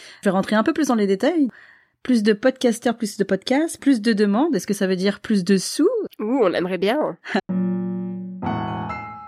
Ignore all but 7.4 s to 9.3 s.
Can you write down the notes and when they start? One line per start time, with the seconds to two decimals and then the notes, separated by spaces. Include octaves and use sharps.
7.49 A#2 F#3
8.42 E1 A2 B3 F#5
8.68 G#5
8.89 E6 C7